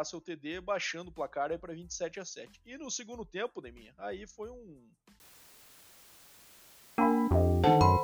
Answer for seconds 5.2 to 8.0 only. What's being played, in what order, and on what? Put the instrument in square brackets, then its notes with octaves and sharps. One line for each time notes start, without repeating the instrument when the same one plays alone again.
[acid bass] A#3 [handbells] D4 [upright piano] G5 G#5 B5
[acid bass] F2 [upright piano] G4 D#5
[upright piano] D3 D#3 [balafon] A4 F#5 A5 [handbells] C5
[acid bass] F#2 [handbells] B5 [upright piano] C6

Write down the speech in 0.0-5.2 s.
seu TD, baixando o placar para 27 a 7. E no segundo tempo, Deminha, aí foi um,